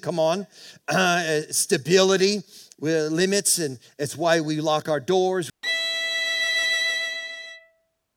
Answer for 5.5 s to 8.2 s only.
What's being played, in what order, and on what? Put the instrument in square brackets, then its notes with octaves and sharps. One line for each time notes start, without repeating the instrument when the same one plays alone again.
[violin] E5 B6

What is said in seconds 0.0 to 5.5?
Come on. Uh, stability with limits, and it's why we lock our doors.